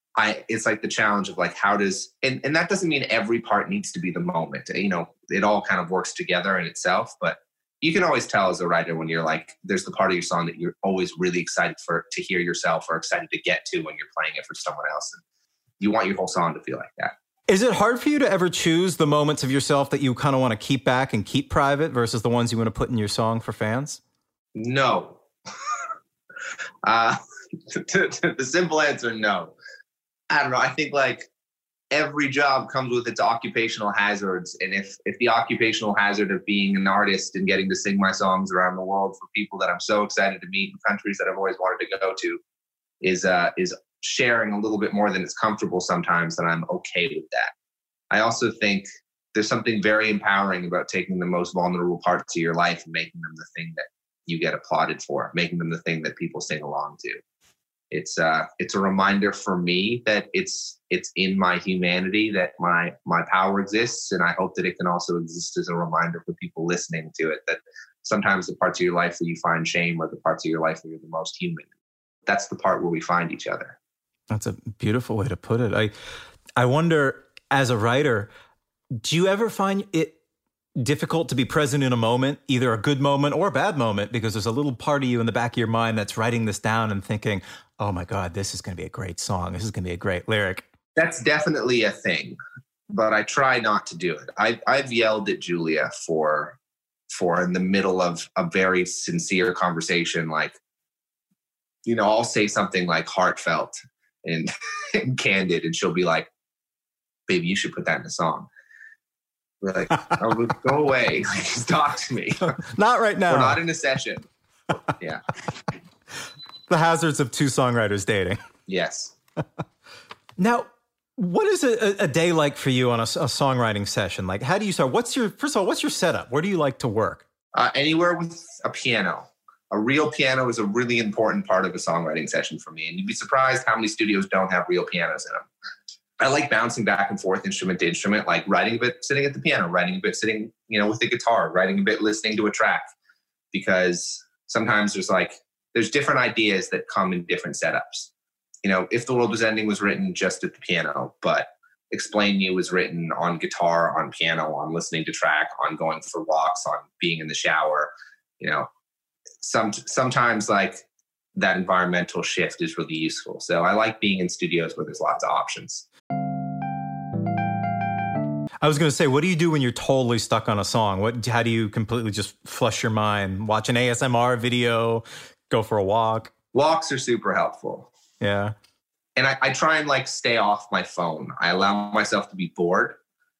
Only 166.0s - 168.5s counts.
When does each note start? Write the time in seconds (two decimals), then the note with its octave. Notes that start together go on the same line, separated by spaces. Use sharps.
166.10 D3 G3 C4 F5
166.62 G5
167.13 A2 E3 G3
167.26 F5
167.38 G5
167.63 F5
167.81 G5
167.98 G5
168.14 D3 A3 D4 E5